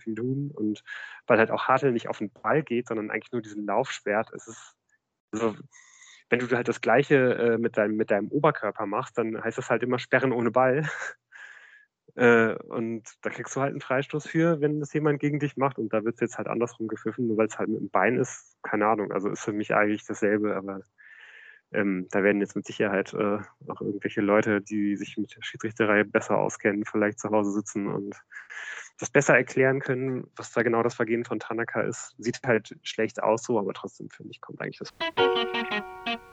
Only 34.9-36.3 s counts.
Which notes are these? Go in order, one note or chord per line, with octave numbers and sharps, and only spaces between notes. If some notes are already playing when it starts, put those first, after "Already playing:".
E4
C#4 F#4 A#4
A#3
A#3
G#3
A#3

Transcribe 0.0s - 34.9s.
viel tun. Und weil halt auch Hadel nicht auf den Ball geht, sondern eigentlich nur diesen Lauf sperrt, ist es, also wenn du halt das Gleiche äh, mit, deinem, mit deinem Oberkörper machst, dann heißt das halt immer Sperren ohne Ball. äh, und da kriegst du halt einen Freistoß für, wenn das jemand gegen dich macht. Und da wird es jetzt halt andersrum gepfiffen, nur weil es halt mit dem Bein ist. Keine Ahnung. Also ist für mich eigentlich dasselbe, aber ähm, da werden jetzt mit Sicherheit äh, auch irgendwelche Leute, die sich mit der Schiedsrichterei besser auskennen, vielleicht zu Hause sitzen und das besser erklären können, was da genau das Vergehen von Tanaka ist. Sieht halt schlecht aus so, aber trotzdem finde ich, kommt eigentlich das